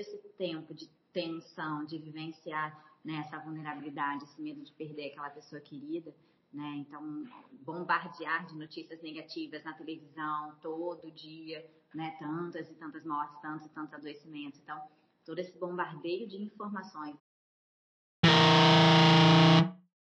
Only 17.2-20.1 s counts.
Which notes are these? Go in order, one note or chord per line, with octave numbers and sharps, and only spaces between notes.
E3 A#4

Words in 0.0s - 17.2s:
esse tempo de tensão, de vivenciar né, essa vulnerabilidade, esse medo de perder aquela pessoa querida, né? Então, bombardear de notícias negativas na televisão todo dia, né? Tantas e tantas mortes, tantos e tantos adoecimentos. Então, todo esse bombardeio de informações,